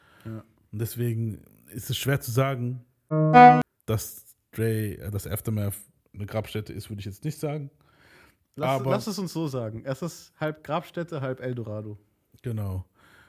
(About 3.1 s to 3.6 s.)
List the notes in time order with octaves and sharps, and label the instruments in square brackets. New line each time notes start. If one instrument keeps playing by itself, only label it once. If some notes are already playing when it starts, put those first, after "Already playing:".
Already playing: [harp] D#3
[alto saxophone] B3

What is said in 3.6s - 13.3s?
dass Dre, äh, dass Aftermath eine Grabstätte ist, würde ich jetzt nicht sagen. Lass, Aber lass es uns so sagen. Es ist halb Grabstätte, halb Eldorado. genau.